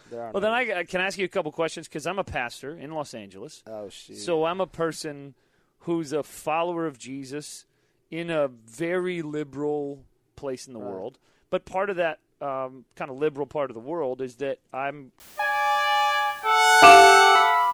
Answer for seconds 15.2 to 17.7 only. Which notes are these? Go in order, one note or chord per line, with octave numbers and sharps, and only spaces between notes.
D5 G#5
A4 F#5
G4 F5 D6 E7
B5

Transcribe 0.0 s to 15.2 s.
So Well, no then I can I ask you a couple questions because I'm a pastor in Los Angeles. Oh shit. So I'm a person who's a follower of Jesus in a very liberal place in the Right. world. But part of that um, kind of liberal part of the world is that I'm